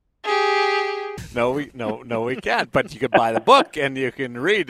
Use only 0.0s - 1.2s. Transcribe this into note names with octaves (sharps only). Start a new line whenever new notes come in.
G4 G#4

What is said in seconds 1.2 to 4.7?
no we no no we can't. But you can buy the book and you can read.